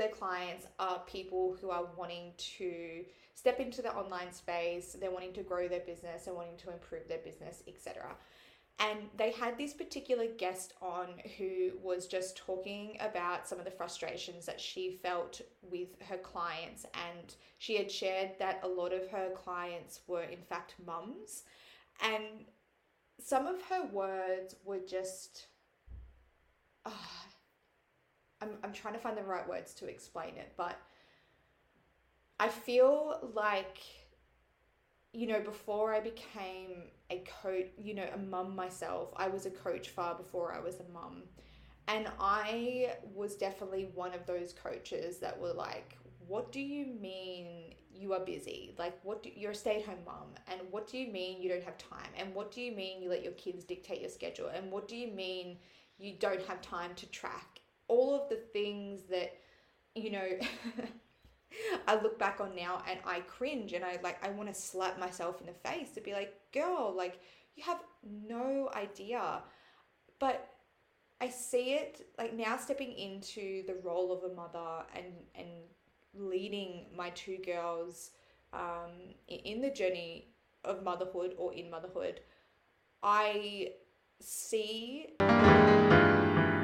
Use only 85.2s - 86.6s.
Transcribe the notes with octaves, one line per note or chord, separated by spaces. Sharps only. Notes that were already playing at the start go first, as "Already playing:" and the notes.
Already playing: G2 E3 G3
A#3
G#3
G2 E3 G3
G#3
G#3
G#3
G2 E3 F4
E3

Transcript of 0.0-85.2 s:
their clients are people who are wanting to step into the online space, they're wanting to grow their business, they're wanting to improve their business, etc. And they had this particular guest on who was just talking about some of the frustrations that she felt with her clients. And she had shared that a lot of her clients were, in fact, mums. And some of her words were just. Oh, I'm, I'm trying to find the right words to explain it, but I feel like you know, before I became a coach, you know, a mum myself, I was a coach far before I was a mum. And I was definitely one of those coaches that were like, what do you mean you are busy? Like, what do, you're a stay at home mom, and what do you mean you don't have time? And what do you mean you let your kids dictate your schedule? And what do you mean you don't have time to track? All of the things that, you know, I look back on now and I cringe and I like, I want to slap myself in the face to be like, girl, like, you have no idea. But I see it like now stepping into the role of a mother and and leading my two girls um, in the journey of motherhood or in motherhood, I see